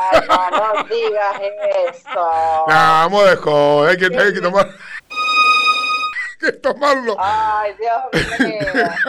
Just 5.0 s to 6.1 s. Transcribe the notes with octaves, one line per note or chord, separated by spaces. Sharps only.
D#6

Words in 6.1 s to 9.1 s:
que tomarlo. Ay, Dios mío.